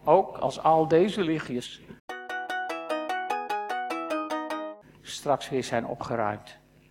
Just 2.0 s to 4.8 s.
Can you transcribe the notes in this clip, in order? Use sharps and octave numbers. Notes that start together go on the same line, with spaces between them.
B3 F#4 F#5
E3 F#4 F#5
B3 F#4 F#5
E3 E4 E5
B3 D#4 D#5
E3 F#4 F#5
B3 G#4 G#5
G#3 G#4 G#5
B3 F#4 F#5
E3 E4 E5
G#3 D#4 D#5
B3 D#4 D#5
G#3 D#4 D#5